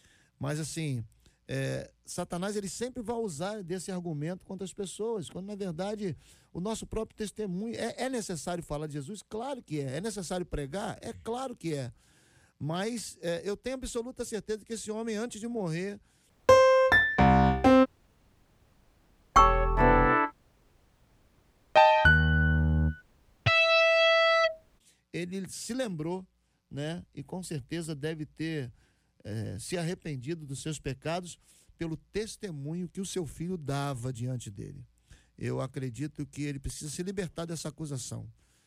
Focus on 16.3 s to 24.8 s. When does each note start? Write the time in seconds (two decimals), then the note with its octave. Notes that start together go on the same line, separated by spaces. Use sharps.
16.49 C5
16.92 A6
17.18 C2
17.64 C4
19.36 E1 G4 A4 C#5 G5 A5 C#6 E6
19.77 C3 G3 B3 D4 E4 A4
21.76 D#5 G5 A5
22.05 D#2 F#6
23.47 E5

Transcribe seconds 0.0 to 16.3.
mas assim, é, Satanás ele sempre vai usar desse argumento contra as pessoas, quando na verdade o nosso próprio testemunho é, é necessário falar de Jesus, claro que é. É necessário pregar, é claro que é. Mas é, eu tenho absoluta certeza que esse homem, antes de morrer,